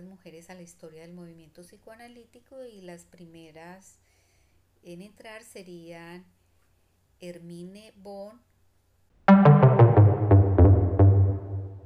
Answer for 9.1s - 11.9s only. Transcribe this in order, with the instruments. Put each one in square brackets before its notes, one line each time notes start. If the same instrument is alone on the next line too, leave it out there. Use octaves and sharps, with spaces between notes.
[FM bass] G3
D3
C3
A#2
G#2
G2
F2
G2
G2